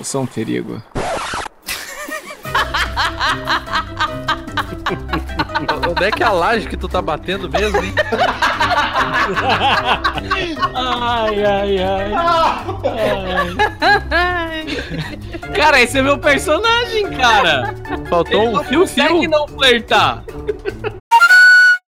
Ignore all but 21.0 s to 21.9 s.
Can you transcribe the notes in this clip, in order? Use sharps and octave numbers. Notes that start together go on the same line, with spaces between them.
A#5
F6
F#6